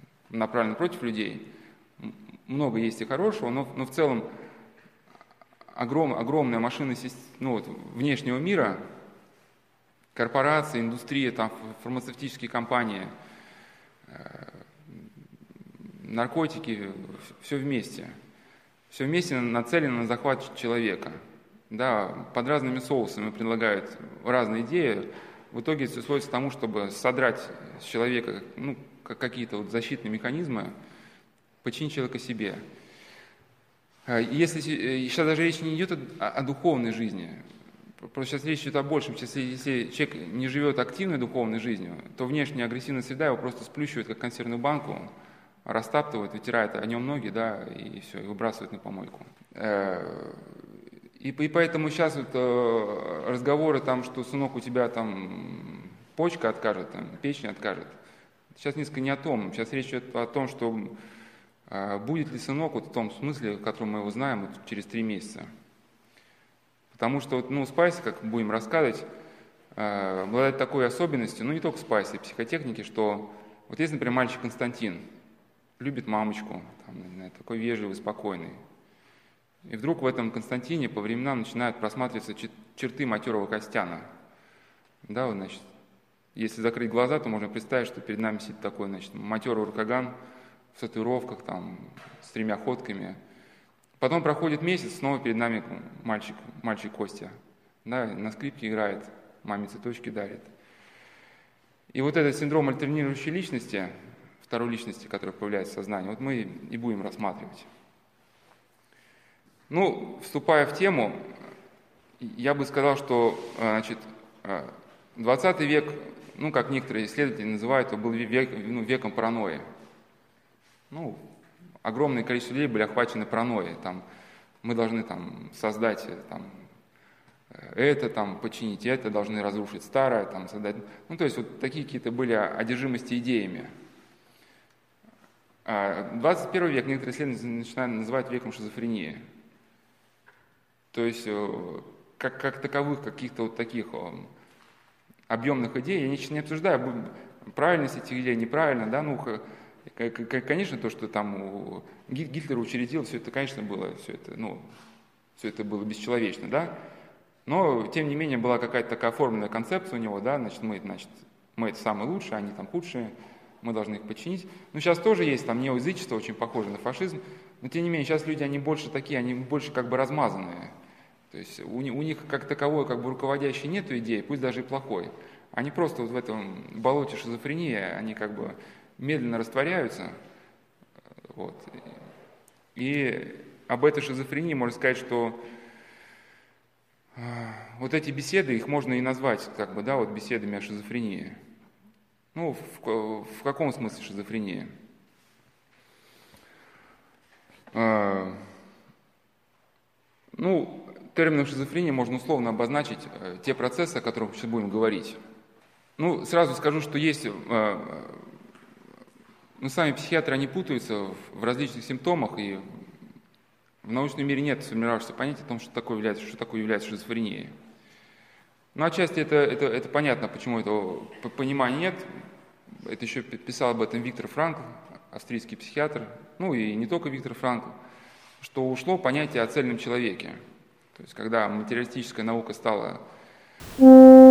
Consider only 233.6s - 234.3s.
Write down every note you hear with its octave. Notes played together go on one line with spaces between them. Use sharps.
C4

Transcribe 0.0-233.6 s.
направлено против людей. Много есть и хорошего, но, но в целом огром, огромная машина ну, вот, внешнего мира, корпорации, индустрия, там, фармацевтические компании, э, наркотики, все вместе. Все вместе нацелено на захват человека. Да, под разными соусами предлагают разные идеи. В итоге все сводится к тому, чтобы содрать с человека ну, какие-то вот защитные механизмы, подчинить человека себе. А, если э, сейчас даже речь не идет о, о духовной жизни, просто сейчас речь идет о большем. Если, если человек не живет активной духовной жизнью, то внешняя агрессивная среда его просто сплющивает, как консервную банку, растаптывает, вытирает о нем ноги, да, и все, и выбрасывает на помойку. Э, и, и поэтому сейчас вот, э, разговоры там, что сынок у тебя там почка откажет, там, печень откажет, сейчас несколько не о том. Сейчас речь идет о том, что будет ли сынок вот в том смысле, в котором мы его знаем вот через три месяца. Потому что, вот, ну, спайс, как будем рассказывать, а, обладает такой особенностью, ну, не только спайс, психотехники, что вот есть, например, мальчик Константин, любит мамочку, там, такой вежливый, спокойный. И вдруг в этом Константине по временам начинают просматриваться черты матерого Костяна. Да, вот, значит, если закрыть глаза, то можно представить, что перед нами сидит такой, значит, матерый уркаган, в татуировках, там, с тремя ходками. Потом проходит месяц, снова перед нами мальчик, мальчик Костя. Да, на скрипке играет, маме цветочки дарит. И вот этот синдром альтернирующей личности, второй личности, которая появляется в сознании, вот мы и будем рассматривать. Ну, вступая в тему, я бы сказал, что значит, 20 век, ну, как некоторые исследователи называют, был век, ну, веком паранойи ну, огромное количество людей были охвачены паранойей. Там, мы должны там, создать там, это, там, починить это, должны разрушить старое, там, создать... Ну, то есть вот такие какие-то были одержимости идеями. 21 а век некоторые исследователи начинают называть веком шизофрении. То есть э, как, как таковых каких-то вот таких э, объемных идей, я сейчас не обсуждаю правильность этих идей, неправильно, да, ну, Конечно, то, что там Гитлер учредил, все это, конечно, было, все это, ну, все это было бесчеловечно, да, но, тем не менее, была какая-то такая оформленная концепция у него, да, значит, мы, значит, мы это самые лучшие, они там худшие, мы должны их подчинить. Ну, сейчас тоже есть там неоязычество, очень похоже на фашизм, но тем не менее, сейчас люди, они больше такие, они больше как бы размазанные. То есть у, у них как таковой как бы руководящей нет идеи, пусть даже и плохой. Они просто вот в этом болоте шизофрении, они как бы медленно растворяются. Вот. И об этой шизофрении можно сказать, что э, вот эти беседы, их можно и назвать как бы, да, вот беседами о шизофрении. Ну, в, в каком смысле шизофрения? Э, ну, термином шизофрения можно условно обозначить э, те процессы, о которых сейчас будем говорить. Ну, сразу скажу, что есть... Ну, сами психиатры, они путаются в различных симптомах, и в научном мире нет сформировавшегося понятия о том, что такое является, что такое является шизофренией. Ну, отчасти это, это, это понятно, почему этого понимания нет. Это еще писал об этом Виктор Франкл, австрийский психиатр, ну и не только Виктор Франкл, что ушло понятие о цельном человеке. То есть, когда материалистическая наука стала